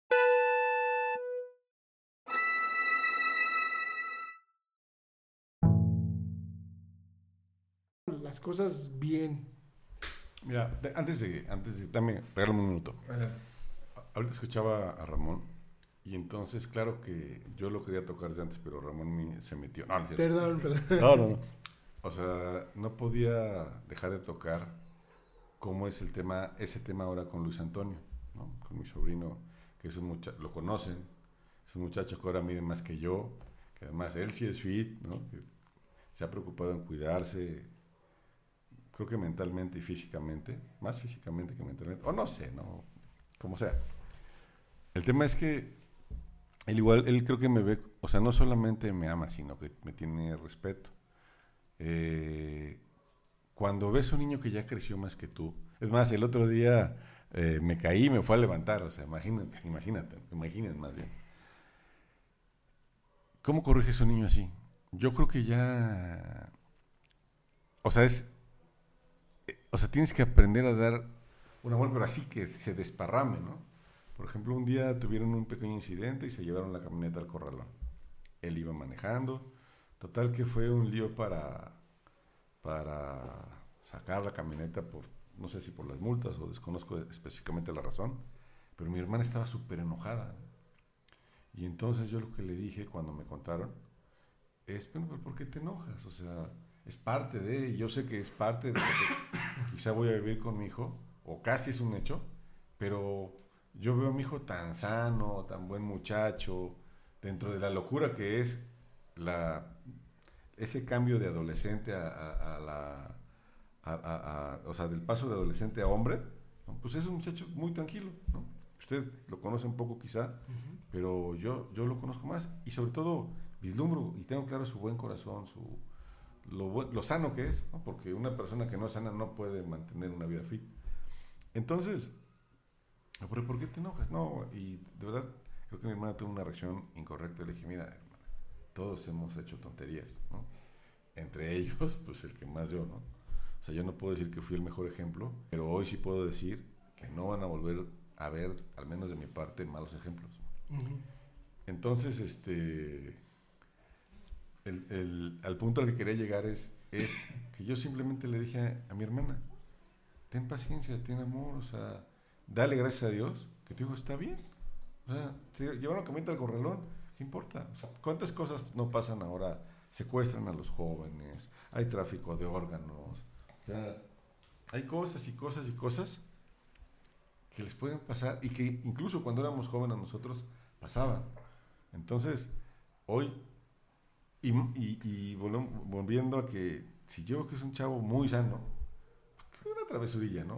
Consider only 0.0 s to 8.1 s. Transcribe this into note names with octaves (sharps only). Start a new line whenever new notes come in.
B4 A5
E6 B6
F#2 A2 E3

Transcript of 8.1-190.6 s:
Las cosas bien. Mira, antes de, antes de, también, regálame un minuto. Ahorita escuchaba a Ramón y entonces, claro que yo lo quería tocar desde antes, pero Ramón se metió. No, no, perdón, perdón. No, no, no. O sea, no podía dejar de tocar cómo es el tema, ese tema ahora con Luis Antonio, ¿no? Con mi sobrino, que es un muchacho, lo conocen, es un muchacho que ahora mide más que yo, que además él sí es fit, ¿no? Que se ha preocupado en cuidarse, creo que mentalmente y físicamente, más físicamente que mentalmente, o no sé, no, como sea. El tema es que él igual, él creo que me ve, o sea, no solamente me ama, sino que me tiene respeto. Eh, cuando ves a un niño que ya creció más que tú, es más, el otro día eh, me caí y me fue a levantar, o sea, imagínate, imagínate, imagínate más bien. ¿Cómo corriges a un niño así? Yo creo que ya, o sea, es, eh, o sea, tienes que aprender a dar un amor, pero así que se desparrame, ¿no? Por ejemplo, un día tuvieron un pequeño incidente y se llevaron la camioneta al corralón. Él iba manejando, total que fue un lío para para sacar la camioneta por, no sé si por las multas o desconozco específicamente la razón, pero mi hermana estaba súper enojada. Y entonces yo lo que le dije cuando me contaron es, bueno, pero ¿por qué te enojas? O sea, es parte de, yo sé que es parte de que quizá voy a vivir con mi hijo, o casi es un hecho, pero yo veo a mi hijo tan sano, tan buen muchacho, dentro de la locura que es la ese cambio de adolescente a, la... O sea, del paso de adolescente a hombre, pues es un muchacho muy tranquilo, ¿no? Usted lo conoce un poco quizá, pero yo, yo lo conozco más y sobre todo vislumbro y tengo claro su buen corazón, su, lo, lo sano que es, ¿no? porque una persona que no es sana no puede mantener una vida fit. Entonces, ¿por qué te enojas? No, y de verdad creo que mi hermana tuvo una reacción incorrecta. Le dije, mira, todos hemos hecho tonterías, ¿no? Entre ellos, pues el que más yo, ¿no? O sea, yo no puedo decir que fui el mejor ejemplo, pero hoy sí puedo decir que no van a volver a ver, al menos de mi parte, malos ejemplos. Entonces, este, el, al punto al que quería llegar es, es que yo simplemente le dije a, mi hermana, ten paciencia, ten amor, o sea, dale gracias a Dios, que tu hijo está bien. O sea, llevaron camioneta al corralón, ¿Qué importa? ¿Cuántas cosas no pasan ahora? Secuestran a los jóvenes, hay tráfico de órganos, hay cosas y cosas y cosas que les pueden pasar y que incluso cuando éramos jóvenes nosotros pasaban. Entonces, hoy, y, volviendo a que si yo que es un chavo muy sano, una travesurilla, ¿no?